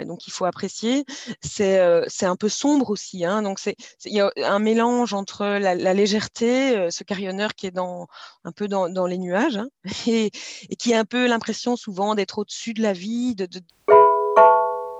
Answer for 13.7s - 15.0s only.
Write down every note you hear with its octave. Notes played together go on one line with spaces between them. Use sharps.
G#4 B4 E5 B5
B4 E5 A5 C#6